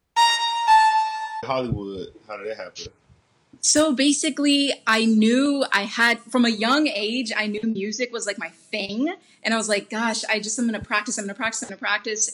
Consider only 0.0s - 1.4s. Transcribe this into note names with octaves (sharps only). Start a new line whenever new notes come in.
A#5
A5